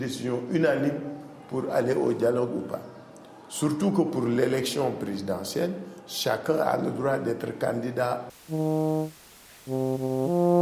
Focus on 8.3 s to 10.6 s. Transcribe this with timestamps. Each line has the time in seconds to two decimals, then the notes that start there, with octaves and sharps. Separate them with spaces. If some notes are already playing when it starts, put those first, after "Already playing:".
8.50 D#3
9.68 C3
9.98 C3
10.28 F3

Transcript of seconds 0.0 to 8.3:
décision unanime pour aller au dialogue ou pas. Surtout que pour l'élection présidentielle, chacun a le droit d'être candidat